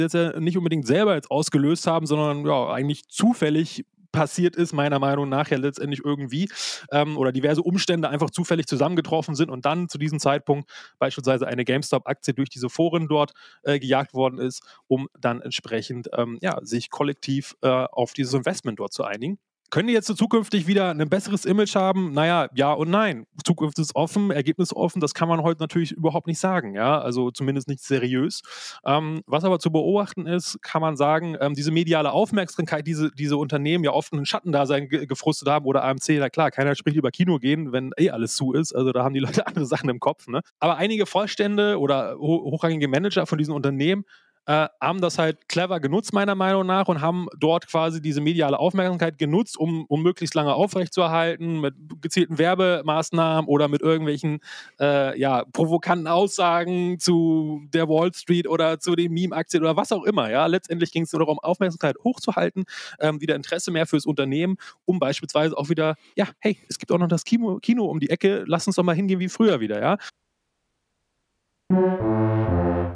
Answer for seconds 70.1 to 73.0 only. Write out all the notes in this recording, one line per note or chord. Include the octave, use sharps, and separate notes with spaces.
F#3
A2
F2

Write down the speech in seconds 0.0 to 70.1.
sie jetzt ja nicht unbedingt selber jetzt ausgelöst haben, sondern ja, eigentlich zufällig passiert ist, meiner Meinung nach ja letztendlich irgendwie, ähm, oder diverse Umstände einfach zufällig zusammengetroffen sind und dann zu diesem Zeitpunkt beispielsweise eine GameStop-Aktie durch diese Foren dort äh, gejagt worden ist, um dann entsprechend ähm, ja, sich kollektiv äh, auf dieses Investment dort zu einigen. Können die jetzt so zukünftig wieder ein besseres Image haben? Naja, ja und nein. Zukunft ist offen, Ergebnis offen, das kann man heute natürlich überhaupt nicht sagen, ja, also zumindest nicht seriös. Ähm, was aber zu beobachten ist, kann man sagen, ähm, diese mediale Aufmerksamkeit, diese, diese Unternehmen ja oft einen Schattendasein ge gefrustet haben oder AMC, na klar, keiner spricht über Kino gehen, wenn eh alles zu ist, also da haben die Leute andere Sachen im Kopf, ne? Aber einige Vorstände oder hochrangige Manager von diesen Unternehmen äh, haben das halt clever genutzt, meiner Meinung nach, und haben dort quasi diese mediale Aufmerksamkeit genutzt, um, um möglichst lange aufrechtzuerhalten, mit gezielten Werbemaßnahmen oder mit irgendwelchen äh, ja, provokanten Aussagen zu der Wall Street oder zu den Meme-Aktien oder was auch immer. Ja, letztendlich ging es nur darum, Aufmerksamkeit hochzuhalten, ähm, wieder Interesse mehr fürs Unternehmen, um beispielsweise auch wieder, ja, hey, es gibt auch noch das Kino, Kino um die Ecke, lass uns doch mal hingehen wie früher wieder, ja.